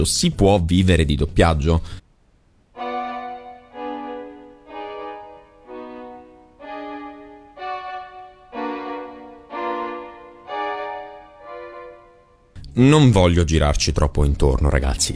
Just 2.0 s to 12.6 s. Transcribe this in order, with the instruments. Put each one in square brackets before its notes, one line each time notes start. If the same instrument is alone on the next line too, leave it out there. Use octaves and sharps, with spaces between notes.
[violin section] B3 F4 B4 D5 F#5
B3 D4 G#4 B4
D#4 G#4 B4 D5
B3 D#4 F#4
D4 G#4 D#5 G#5
F#4 D5 F#5
A#3 D4 F#4 B4
A#3 D4 F4 B4
D#4 G#4 D5 F#5
F4 B4 D5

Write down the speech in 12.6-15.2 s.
Non voglio girarci troppo intorno, ragazzi.